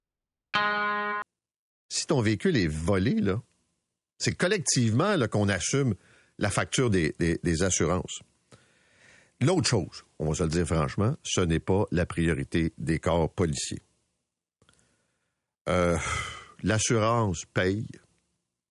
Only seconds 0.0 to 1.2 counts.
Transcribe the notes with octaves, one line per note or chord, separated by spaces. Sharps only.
G#3